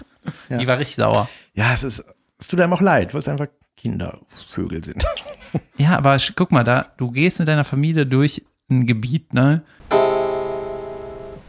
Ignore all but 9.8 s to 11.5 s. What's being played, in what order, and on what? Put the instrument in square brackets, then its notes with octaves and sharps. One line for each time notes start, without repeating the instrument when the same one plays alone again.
[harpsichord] C3 G#3 E4 A4 G5